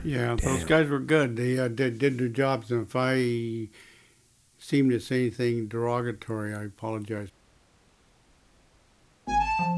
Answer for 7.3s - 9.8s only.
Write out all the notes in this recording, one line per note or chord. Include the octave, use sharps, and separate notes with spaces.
G#1 G#5
A5
F3